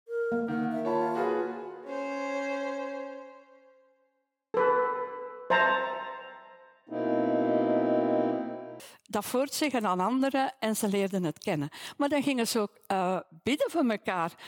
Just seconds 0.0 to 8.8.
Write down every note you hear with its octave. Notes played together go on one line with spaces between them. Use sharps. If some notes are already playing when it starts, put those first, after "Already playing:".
A#4
A#3
D#3 F#5
E5
F4 C#5 A5 B5
F#4 G#4 B4
C#4 C5
A4 B4
C5 E5 A5 A#5
B2 A#3 C4 D#4 E4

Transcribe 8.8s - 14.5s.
dat voortzeggen aan anderen en ze leerden het kennen. Maar dan gingen ze ook uh, bidden voor elkaar,